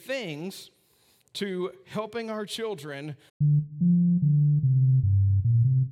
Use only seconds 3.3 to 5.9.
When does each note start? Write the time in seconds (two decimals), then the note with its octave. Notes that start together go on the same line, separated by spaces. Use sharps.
3.40 D3
3.81 F3
4.22 D3
4.63 C3
5.03 G2
5.44 A#2
5.64 C3